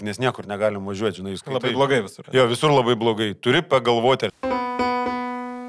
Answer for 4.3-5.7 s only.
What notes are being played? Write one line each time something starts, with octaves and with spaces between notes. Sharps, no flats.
C4
B3
B3
B3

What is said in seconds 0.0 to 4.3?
nes niekur negalim važiuoti, žinai, skaitai. Labai blogai visur. Jo, visur labai blogai. Turi pagalvoti,